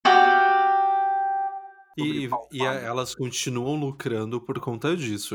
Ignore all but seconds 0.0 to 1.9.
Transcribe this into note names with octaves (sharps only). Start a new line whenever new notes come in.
F#4 G4 F5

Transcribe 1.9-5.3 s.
Sobre E, e a- elas continuam lucrando por conta disso.